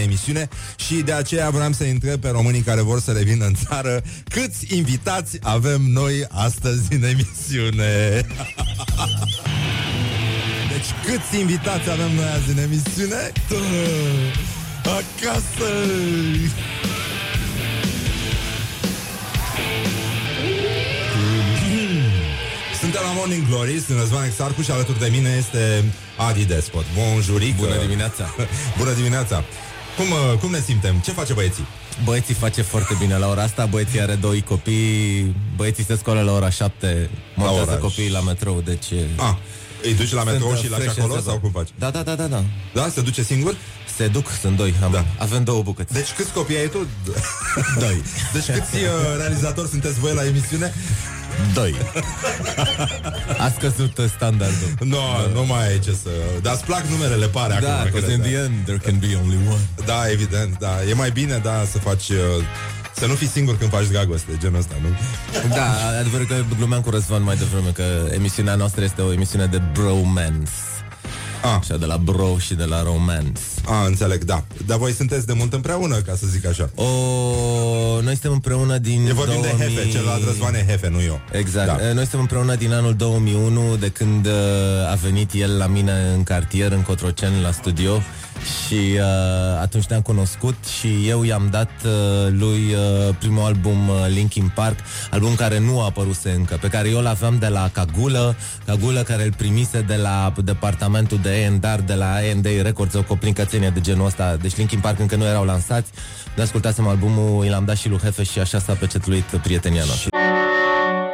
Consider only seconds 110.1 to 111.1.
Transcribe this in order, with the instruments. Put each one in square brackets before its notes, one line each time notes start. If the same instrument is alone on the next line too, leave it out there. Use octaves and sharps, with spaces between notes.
[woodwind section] F#3 F#4 [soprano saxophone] D4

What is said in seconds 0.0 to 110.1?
emisiune Și de aceea vreau să întreb pe românii care vor să revină în țară Câți invitați avem noi astăzi în emisiune? Deci câți invitați avem noi azi în emisiune? Tă, Acasă! Suntem la Morning Glory, sunt Răzvan Exarcu și alături de mine este Adi Despot. Bonjurică! Bună dimineața! Bună dimineața! Cum, uh, cum ne simtem? Ce face băieții? Băieții face foarte bine la ora asta Băieții are doi copii Băieții se scoală la ora 7 Montează oraș copiii la metrou Deci Ah, îi duci la Sunt, metrou uh, și lași fresh acolo and sau cum faci? Da, da, da, da, da Da? Se duce singur? Se duc, sunt doi am, da. Avem două bucăți Deci câți copii ai tu? Doi Deci câți uh, realizatori sunteți voi la emisiune? Doi A scăzut uh, standardul Nu, no, nu mai e ce să... Dar îți plac numerele, pare Da, acum. because in the end there can be only one Da, evident, da. E mai bine, da, să faci... Uh, să nu fii singur când faci dragoste, genul ăsta, nu? Da, adevărul că glumeam cu Răzvan mai devreme Că emisiunea noastră este o emisiune de bromance Ah. Așa, de la bro și de la romance A, înțeleg, da. Dar voi sunteți de mult împreună, ca să zic așa. O, noi suntem împreună din E vorbim 2000... de Hefe, celălalt Răzvan e Hefe, nu eu. Exact. Da. Da. Noi suntem împreună din anul 2001, de când uh, a venit el la mine în cartier, în Cotroceni, la studio și uh, atunci ne-am cunoscut și eu i-am dat uh, lui uh, primul album uh, Linkin Park, album care nu a apăruse încă, pe care eu l-aveam de la Cagulă, Cagulă care îl primise de la departamentul de A&R, de la A&A Records, o coplincățenie de genul ăsta, deci Linkin Park încă nu erau lansați, ne ascultasem albumul, i l-am dat și lui Hefe și așa s-a pecetluit prietenia noastră.